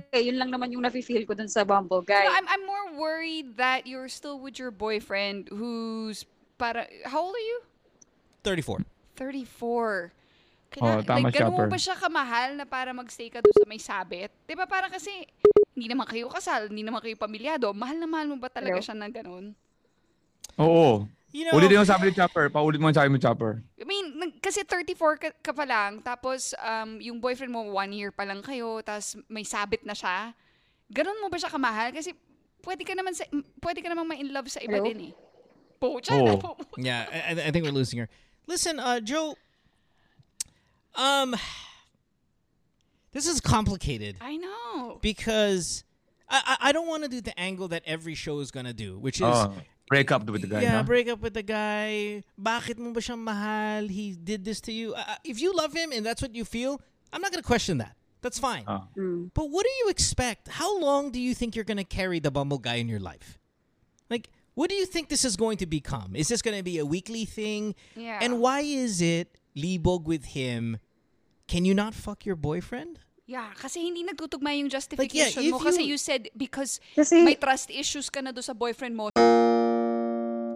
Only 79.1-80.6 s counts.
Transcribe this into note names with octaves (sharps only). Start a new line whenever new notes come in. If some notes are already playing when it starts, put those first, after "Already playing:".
A#2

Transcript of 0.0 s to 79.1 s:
eh. Yun lang naman yung nafe-feel ko dun sa Bumble guy. No, I'm I'm more worried that you're still with your boyfriend who's para how old are you? 34. 34. Oh, tama like, siya, ganun mo ba siya kamahal na para magstay ka doon sa may sabit? Di ba parang kasi hindi naman kayo kasal, hindi naman kayo pamilyado. Mahal na mahal mo ba talaga Hello? siya ng ganun? Oo. You know, Ulit yung sabi ni Chopper. Paulit mo yung sabi mo, Chopper. I mean, nag- kasi 34 ka, ka pa lang, tapos um, yung boyfriend mo, one year pa lang kayo, tapos may sabit na siya. Ganun mo ba siya kamahal? Kasi pwede ka naman, sa, pwede ka naman ma-in love sa iba Hello? din eh. Pucha Oo. na po. Yeah, I, I- I think we're losing her. Listen, uh, Joe. Um, this is complicated I know. because I I, I don't want to do the angle that every show is gonna do, which is Oh, break up with the guy, yeah, no? break up with the guy. Bakit mo ba siyang mahal? He did this to you. Uh, if you love him and that's what you feel, I'm not gonna question that. That's fine. Oh. But what do you expect? How long do you think you're gonna carry the Bumble guy in your life? Like, what do you think this is going to become? Is this gonna be a weekly thing? Yeah. And why is it libog with him? Can you not fuck your boyfriend? Yeah, kasi hindi nagtutugma yung justification if mo. Kasi you- you said because Kasi- may trust issues ka na doon sa boyfriend mo,